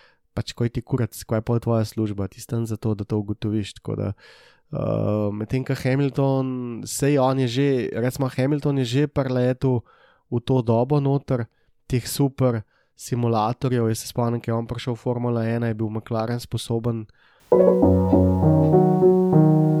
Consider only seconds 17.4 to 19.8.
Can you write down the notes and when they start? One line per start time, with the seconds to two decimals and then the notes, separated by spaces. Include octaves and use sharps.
17.52 F#3 B4
17.59 C#5
17.67 B4
17.82 F#2
18.12 F#2
18.42 D#3
18.72 F#3 F#4
19.02 F#3
19.32 D#3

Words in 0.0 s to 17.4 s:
Pač, ko ti kurac, ko je pol tvoja služba, ti stan za to, da to ugotoviš. Da, uh, Medtem ko Hamilton, sej on je že, recimo Hamilton je že par letu v to dobo noter, teh super simulatorjev. Jaz se spomnim, ko je on prišel v Formula 1, je bil McLaren sposoben